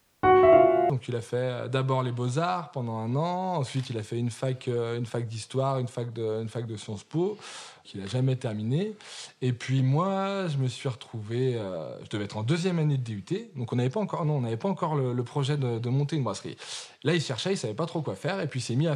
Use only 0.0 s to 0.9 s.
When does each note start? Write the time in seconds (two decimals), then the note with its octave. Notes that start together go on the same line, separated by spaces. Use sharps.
0.23 F#4 F#5
0.43 E5
0.52 F4 F5